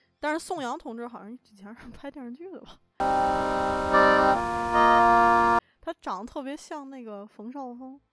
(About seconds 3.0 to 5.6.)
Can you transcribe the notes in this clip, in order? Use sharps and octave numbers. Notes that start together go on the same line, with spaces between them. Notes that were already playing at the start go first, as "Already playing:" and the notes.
Already playing: G3 C4 D#4
D5
A#3 F4
D#5